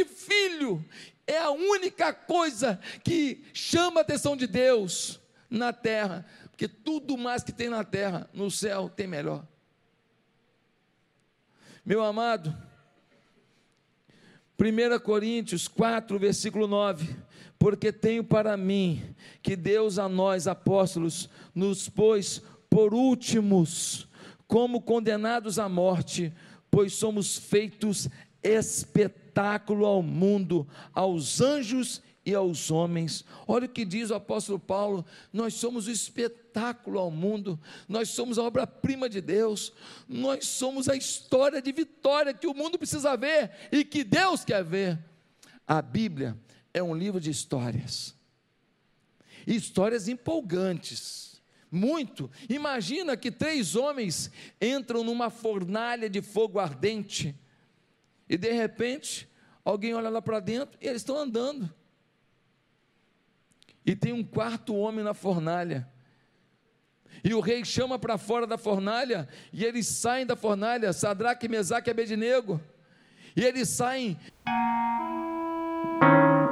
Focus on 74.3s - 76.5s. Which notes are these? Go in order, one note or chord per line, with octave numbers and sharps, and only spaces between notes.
A#3 F#5 G#5
E4
D#3 C4 C#4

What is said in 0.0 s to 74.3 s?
filho, é a única coisa que chama a atenção de Deus na terra, porque tudo mais que tem na terra, no céu, tem melhor. Meu amado, 1 Coríntios 4, versículo 9: Porque tenho para mim que Deus a nós, apóstolos, nos pôs por últimos, como condenados à morte, pois somos feitos espetáculo ao mundo, aos anjos e aos homens. Olha o que diz o apóstolo Paulo: nós somos o espetáculo ao mundo, nós somos a obra-prima de Deus, nós somos a história de vitória que o mundo precisa ver e que Deus quer ver. A Bíblia é um livro de histórias, histórias empolgantes. Muito. Imagina que três homens entram numa fornalha de fogo ardente e de repente alguém olha lá para dentro e eles estão andando e tem um quarto homem na fornalha. E o rei chama para fora da fornalha, e eles saem da fornalha, Sadraque, Mesaque e Abednego. E eles saem